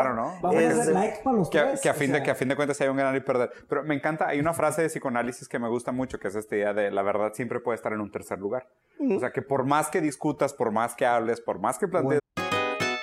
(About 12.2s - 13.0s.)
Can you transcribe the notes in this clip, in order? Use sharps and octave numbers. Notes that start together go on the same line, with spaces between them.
C4 F#4 G#4 C#5
B3 D4 G4 D#5
B3 F#4 A4 E5 A5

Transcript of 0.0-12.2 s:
raro, ¿no? Vamos a Es- hacer like para los Que, a- tres. que a o fin de, que a fin de cuentas hay un ganar y perder. Pero me encanta, hay una frase de psicoanálisis que me gusta mucho, que es esta idea de la verdad siempre puede estar en un tercer lugar. O sea, que por más que discutas, por más que hables, por más que plantees